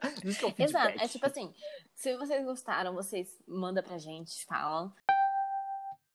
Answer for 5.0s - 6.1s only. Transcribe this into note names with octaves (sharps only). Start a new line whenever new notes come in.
G5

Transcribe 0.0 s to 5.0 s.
É. Exato. É tipo assim, se vocês gostaram, vocês mandam pra gente, falam.